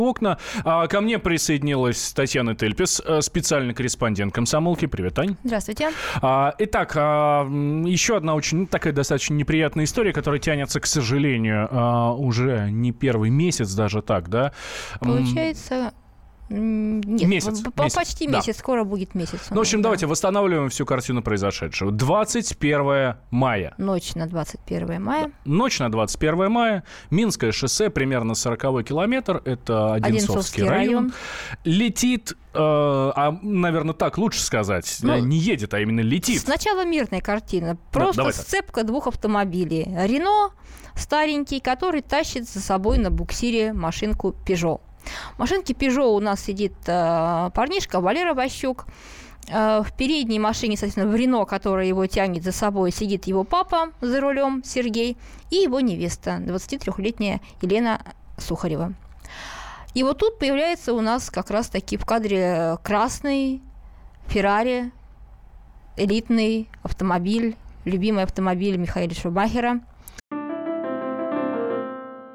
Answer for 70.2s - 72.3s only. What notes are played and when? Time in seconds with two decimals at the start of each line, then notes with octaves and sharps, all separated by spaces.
70.31 D4
70.49 E4
70.66 E4
70.84 C4
71.01 C4
71.19 E4
71.32 D4
71.36 C4
71.53 A#3
71.70 C4